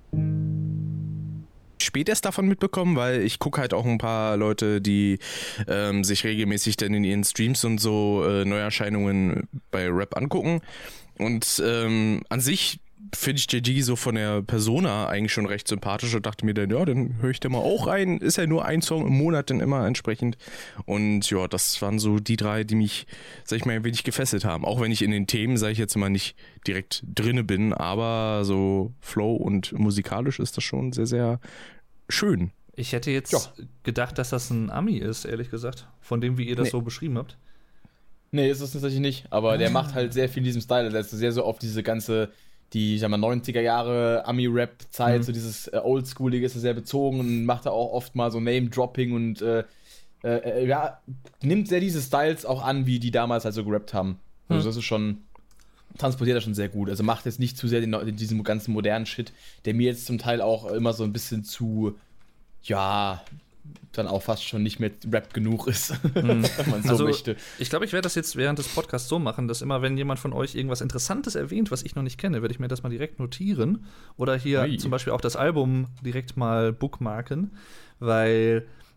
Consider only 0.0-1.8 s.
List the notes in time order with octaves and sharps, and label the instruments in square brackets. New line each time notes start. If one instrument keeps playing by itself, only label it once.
[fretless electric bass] G#2 D#3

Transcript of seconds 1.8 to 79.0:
spät erst davon mitbekommen, weil ich gucke halt auch ein paar Leute, die ähm, sich regelmäßig dann in ihren Streams und so äh, Neuerscheinungen bei Rap angucken. Und ähm, an sich finde ich JG so von der Persona eigentlich schon recht sympathisch und dachte mir dann, ja, dann höre ich da mal auch rein. Ist ja nur ein Song im Monat dann immer entsprechend. Und ja, das waren so die drei, die mich, sag ich mal, ein wenig gefesselt haben. Auch wenn ich in den Themen, sage ich jetzt mal, nicht direkt drinne bin, aber so Flow und musikalisch ist das schon sehr, sehr schön. Ich hätte jetzt Ja. gedacht, dass das ein Ami ist, ehrlich gesagt. Von dem, wie ihr das Nee. so beschrieben habt. Nee, ist es tatsächlich nicht. Aber der macht halt sehr viel in diesem Style. Der ist sehr so auf diese ganze, die, ich sag mal, 90er Jahre Ami-Rap-Zeit, Mhm. so dieses äh, Oldschoolige ist er sehr bezogen und macht da auch oft mal so Name-Dropping und äh, äh, äh, ja, nimmt sehr diese Styles auch an, wie die damals halt so gerappt haben. Also Mhm. das ist schon, transportiert er schon sehr gut. Also macht jetzt nicht zu sehr den, den, diesen ganzen modernen Shit, der mir jetzt zum Teil auch immer so ein bisschen zu, ja, dann auch fast schon nicht mehr Rap genug ist, wenn man so Also, möchte. Ich glaube, ich werde das jetzt während des Podcasts so machen, dass immer, wenn jemand von euch irgendwas Interessantes erwähnt, was ich noch nicht kenne, werde ich mir das mal direkt notieren. Oder hier Ui. zum Beispiel auch das Album direkt mal bookmarken. Weil,